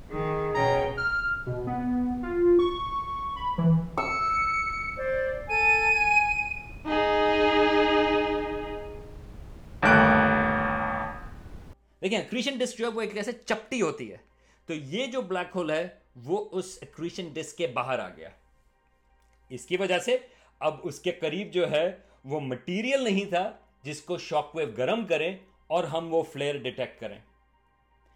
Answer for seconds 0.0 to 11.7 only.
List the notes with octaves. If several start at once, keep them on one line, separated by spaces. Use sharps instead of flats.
D#3 G#4
B2 C#4 G5 A#5
F6
B2
B3
F4
C#6
B5
E3
E6 C#7
C5 D5
A4 G#5 A5 D#7
G#5
D#4 G#4
G1 D#2 A3 F#6 D7